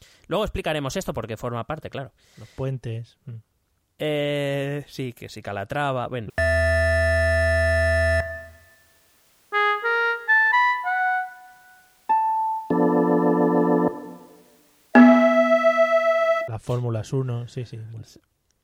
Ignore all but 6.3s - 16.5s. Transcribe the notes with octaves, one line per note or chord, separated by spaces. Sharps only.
E2 E5 A6
G#4
A#4
A5
B5
F#5
A5
F3 B3 D4 A4
B3 E5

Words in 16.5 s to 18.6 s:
las Fórmulas 1, sí, sí. bueno.